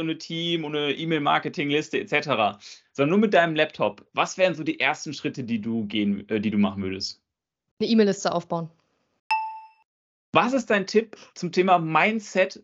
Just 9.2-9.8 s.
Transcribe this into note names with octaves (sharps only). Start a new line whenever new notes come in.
A5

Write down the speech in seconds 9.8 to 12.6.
Was ist dein Tipp zum Thema Mindset